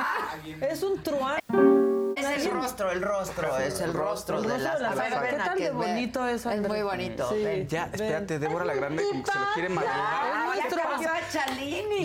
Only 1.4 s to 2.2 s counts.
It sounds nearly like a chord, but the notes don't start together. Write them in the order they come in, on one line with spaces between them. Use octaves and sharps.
A#3 G4 C#4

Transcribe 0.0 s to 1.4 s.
Es un truán.